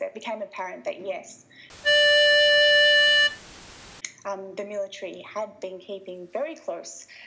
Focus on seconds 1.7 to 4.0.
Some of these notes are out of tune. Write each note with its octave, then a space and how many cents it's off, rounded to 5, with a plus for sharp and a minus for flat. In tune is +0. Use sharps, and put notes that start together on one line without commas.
D5 +5